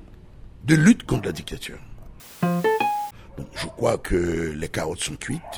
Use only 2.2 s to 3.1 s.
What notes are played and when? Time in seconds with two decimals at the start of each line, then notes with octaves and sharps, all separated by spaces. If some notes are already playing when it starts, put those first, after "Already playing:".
2.43 F3
2.64 A4
2.80 G#5